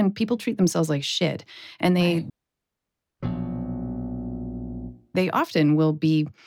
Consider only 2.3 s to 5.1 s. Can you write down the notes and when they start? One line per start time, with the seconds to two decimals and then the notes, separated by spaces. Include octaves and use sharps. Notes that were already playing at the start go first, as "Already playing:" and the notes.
3.23 A#1 B2 F3 F#3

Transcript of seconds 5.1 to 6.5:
they often will be,